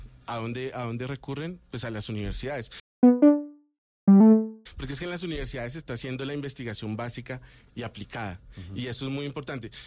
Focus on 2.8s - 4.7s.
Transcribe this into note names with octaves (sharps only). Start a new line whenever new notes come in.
B3
D4
G3
A3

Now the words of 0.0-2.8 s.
¿A dónde, ¿A dónde recurren? Pues a las universidades.